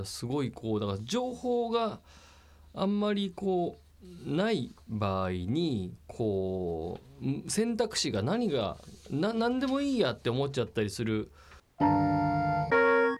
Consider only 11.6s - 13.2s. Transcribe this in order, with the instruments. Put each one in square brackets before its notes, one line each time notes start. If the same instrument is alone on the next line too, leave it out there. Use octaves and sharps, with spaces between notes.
[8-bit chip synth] C#2 D3 D#3 [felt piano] G2 A5 A#5 [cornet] F5
[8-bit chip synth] C4 C#6 G#6 [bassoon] A#4 [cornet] C#5 [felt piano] A#6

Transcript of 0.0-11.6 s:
すごいこうだから情報があんまりこうない場合にこう選択肢が何が何でもいいやって思っちゃったりする